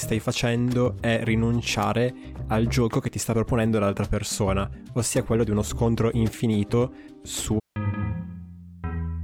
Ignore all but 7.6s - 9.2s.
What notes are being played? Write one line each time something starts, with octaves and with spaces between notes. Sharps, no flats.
G#2
G2
G#2
E2
F2
E2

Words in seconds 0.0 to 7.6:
stai facendo è rinunciare al gioco che ti sta proponendo l'altra persona, ossia quello di uno scontro infinito su